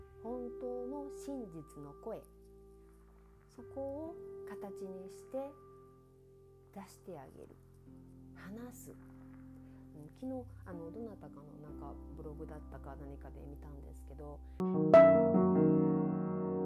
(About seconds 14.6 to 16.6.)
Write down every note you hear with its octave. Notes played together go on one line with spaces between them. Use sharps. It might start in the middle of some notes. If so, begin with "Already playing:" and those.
Already playing: F#3
D#3
F#2 E5
A#3
F#3
D#3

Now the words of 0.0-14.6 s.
本当の真実の声そこを形にして出してあげる。話す。昨日あのどなたかのなんかブログだったか何かで見たんですけど